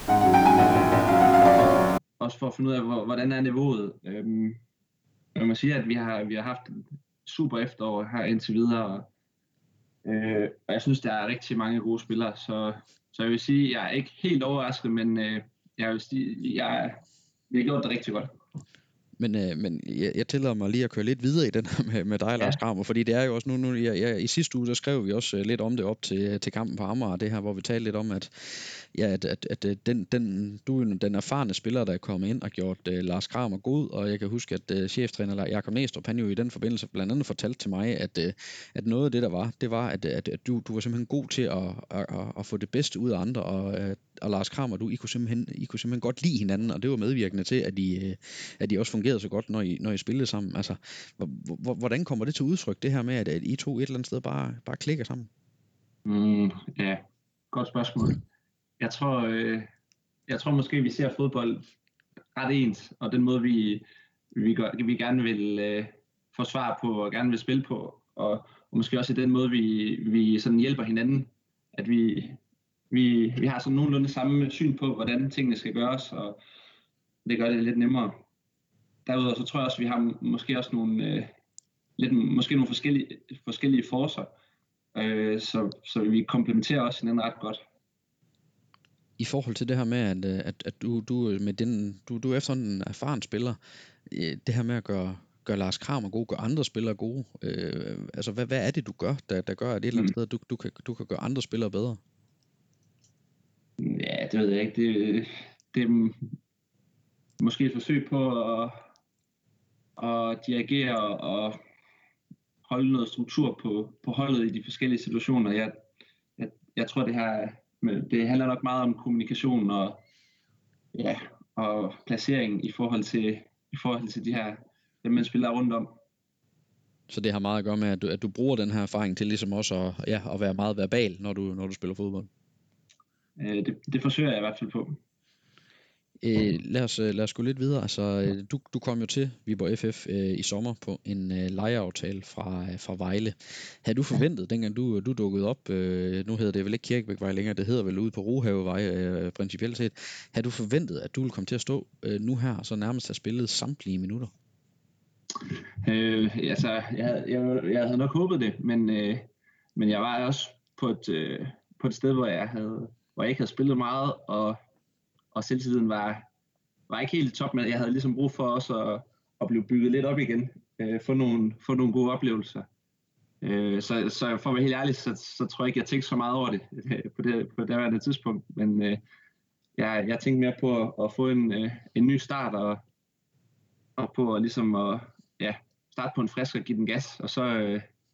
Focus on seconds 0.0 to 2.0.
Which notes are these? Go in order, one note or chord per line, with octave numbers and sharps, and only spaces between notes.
G#2 F#5
F#5
F#3
G5
G#2 G#5
A#1 F#5
A#1
A#1
F#3 F5
F#5
F#3
F5
A#1 D5
A#1 C#5
F#3